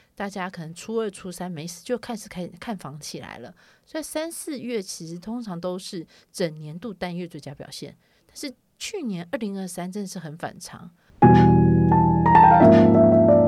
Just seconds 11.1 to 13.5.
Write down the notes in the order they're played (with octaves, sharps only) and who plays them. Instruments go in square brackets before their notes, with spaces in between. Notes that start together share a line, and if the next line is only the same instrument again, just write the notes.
[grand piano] E2 B2 G3 B3 G#5
A5
A#5
A5
G5
F5
G#2 F3 A#3 C#4 E5
E5
E5
D5